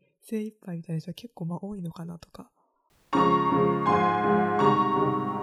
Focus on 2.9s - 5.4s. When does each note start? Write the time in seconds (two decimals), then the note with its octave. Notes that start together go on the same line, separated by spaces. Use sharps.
3.13 C#3 F3 G#3 A#5 C#6
3.50 C#3 F3 G#3
3.86 G#2 F3 G#3 G#5 C6
4.23 G#2 F3 G#3
4.59 C3 D#3 G3 A#5 C#6
4.96 C3 D#3 G3